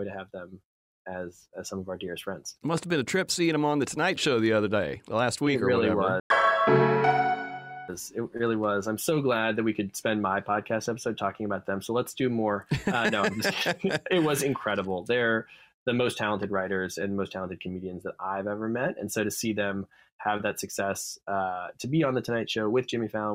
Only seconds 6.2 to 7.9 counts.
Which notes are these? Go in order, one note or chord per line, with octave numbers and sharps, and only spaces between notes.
C#5 E5 C#6 G6 G#6
C#3 F#3 A3
F#5